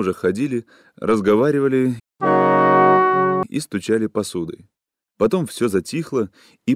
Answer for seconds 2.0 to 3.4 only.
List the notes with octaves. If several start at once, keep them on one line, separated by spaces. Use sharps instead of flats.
C#3 F#3 A#3 D#4 F#4
C#3 F#3